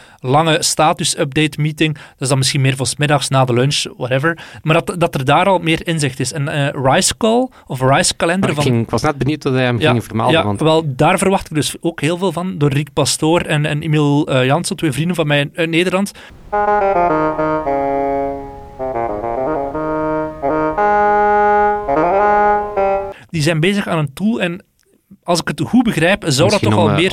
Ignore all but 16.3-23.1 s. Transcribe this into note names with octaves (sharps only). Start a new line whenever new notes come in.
G#3
G#3
G3
F3
D#3
D#3
C#3
C3
A#2
G#2
A#2
C3
D#3
C#3
D#3
C#3
D#3
G#3
C#3
D#3
F3
G3
G#3
G3